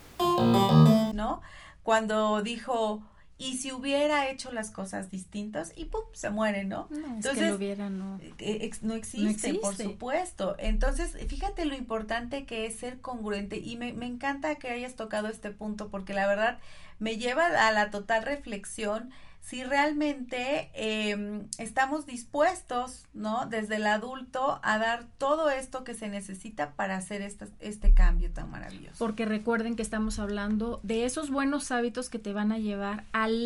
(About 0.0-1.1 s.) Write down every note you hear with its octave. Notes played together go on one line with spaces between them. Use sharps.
F4
A#1
G3
D#2
A3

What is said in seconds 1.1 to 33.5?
¿no? Cuando dijo, y si hubiera hecho las cosas distintas y ¡pum! se muere, ¿no? Entonces, hubiera, no. Eh, no, existe, por supuesto. Entonces, fíjate lo importante que es ser congruente y me, me encanta que hayas tocado este punto porque la verdad me lleva a la total reflexión si realmente em, estamos dispuestos, ¿no? Desde el adulto a dar todo esto que se necesita para hacer este, este cambio tan maravilloso. Porque recuerden que estamos hablando de esos buenos hábitos que te van a llevar al